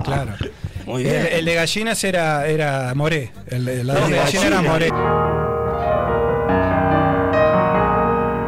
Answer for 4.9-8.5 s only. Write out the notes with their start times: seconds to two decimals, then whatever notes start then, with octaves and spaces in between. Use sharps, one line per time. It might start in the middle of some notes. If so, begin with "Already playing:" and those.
Already playing: D#2 A#2 F#4
4.99 A#4
5.04 G#3 G#4
5.25 D#2 G#4
5.45 D#2
5.66 B1
5.73 F5
5.83 D#5
5.87 A#2 D5
5.99 B4
6.07 B1 A#4
6.28 B1 B4
6.49 F#2
6.71 G#1
6.91 D#3 D5
7.12 G#1
7.33 A#2 D#5
7.53 F#3 F#4
7.74 B1 G#4
7.95 A#3